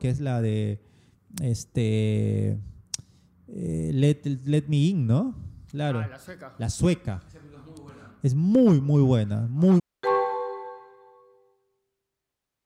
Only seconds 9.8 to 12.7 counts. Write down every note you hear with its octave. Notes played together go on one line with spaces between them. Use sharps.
G4 B4 G5 A5 C6 C#6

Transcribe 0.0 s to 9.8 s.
que es la de... Este... eh, Let, Let Me In, ¿no? Claro. Ah, la sueca. La sueca. Esa película es muy buena. Es muy, muy buena. Muy,